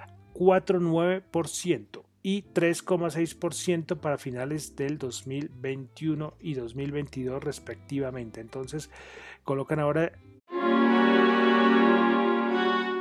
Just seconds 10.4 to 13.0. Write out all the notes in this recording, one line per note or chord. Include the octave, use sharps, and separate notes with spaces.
G3 A#3 C#4 F4
F#4
F4
F#4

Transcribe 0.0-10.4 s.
4,9% y 3,6% para finales del 2021 y 2022 respectivamente. Entonces colocan ahora